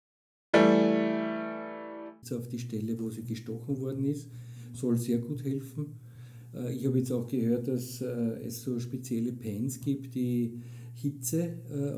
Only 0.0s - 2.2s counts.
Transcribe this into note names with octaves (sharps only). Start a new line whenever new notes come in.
E3 G3 A3